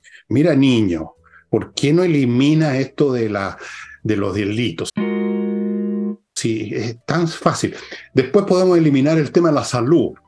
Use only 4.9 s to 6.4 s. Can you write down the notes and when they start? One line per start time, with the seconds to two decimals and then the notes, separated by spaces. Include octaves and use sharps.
4.97 G#3 F4 F#4 A#4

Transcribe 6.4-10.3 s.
Sí, es tan fácil. Después podemos eliminar el tema de la salud.